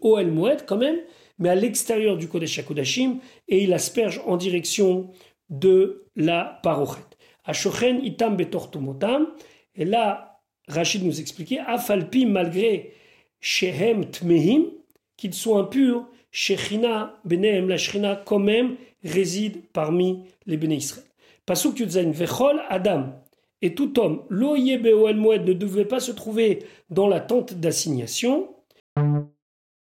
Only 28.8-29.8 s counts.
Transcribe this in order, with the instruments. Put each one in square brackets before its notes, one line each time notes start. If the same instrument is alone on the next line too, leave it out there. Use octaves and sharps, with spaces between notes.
[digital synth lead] D3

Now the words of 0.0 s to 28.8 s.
Oel Moed quand même, mais à l'extérieur du Kodesh HaKodashim, et il asperge en direction de la parochet. Ashochen itam betortumotam. Et là, Rachid nous expliquait, afalpi malgré shehem tmehim, qu'ils sont impurs, shechina benehem, la shrina quand même réside parmi les béné Israël. Pasuk Yudzain, vechol adam. Et tout homme, loye beoel moed ne devait pas se trouver dans la tente d'assignation.